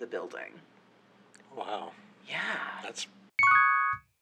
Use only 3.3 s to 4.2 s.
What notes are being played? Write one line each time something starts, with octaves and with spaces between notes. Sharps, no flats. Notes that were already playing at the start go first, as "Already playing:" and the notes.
C#6 D#6 F#6 G#6 C#7